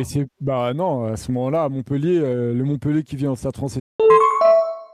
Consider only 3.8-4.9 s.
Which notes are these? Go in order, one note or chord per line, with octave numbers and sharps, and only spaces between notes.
A4
C6
C#6
C#6
E5